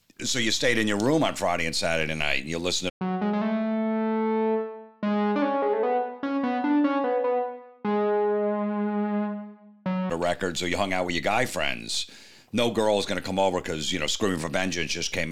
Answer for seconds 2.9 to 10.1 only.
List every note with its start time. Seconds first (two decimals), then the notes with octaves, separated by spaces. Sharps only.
3.01 F#3
3.21 G#3
3.33 G#3
3.41 A3
5.03 G#3
5.36 D4
5.42 C#4
5.62 G#3
5.73 A3
5.83 B3
6.23 C#4
6.43 B3
6.64 D4
6.84 C#4
7.04 B3
7.24 B3
7.85 G#3
9.86 F#3